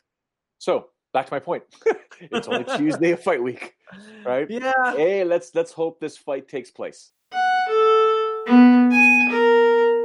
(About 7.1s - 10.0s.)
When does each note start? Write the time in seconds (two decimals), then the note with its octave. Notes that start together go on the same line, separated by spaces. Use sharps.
7.33 F#5
7.68 A4
8.46 B3
8.92 G#5
9.29 A#4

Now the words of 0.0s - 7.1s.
So back to my point. it's only Tuesday of fight week, right? Yeah. Hey, let's let's hope this fight takes place.